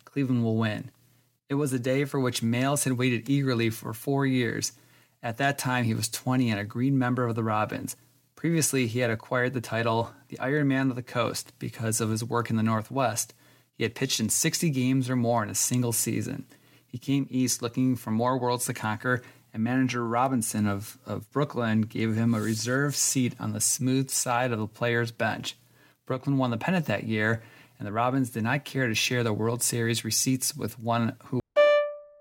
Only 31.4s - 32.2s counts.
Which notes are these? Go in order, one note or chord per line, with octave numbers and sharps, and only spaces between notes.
D5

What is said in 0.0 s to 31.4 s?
Cleveland will win. It was a day for which Mails had waited eagerly for four years. At that time, he was 20 and a green member of the Robins. Previously, he had acquired the title the Iron Man of the Coast because of his work in the Northwest. He had pitched in 60 games or more in a single season. He came east looking for more worlds to conquer, and manager Robinson of, of Brooklyn gave him a reserve seat on the smooth side of the player's bench. Brooklyn won the pennant that year, and the Robins did not care to share the World Series receipts with one who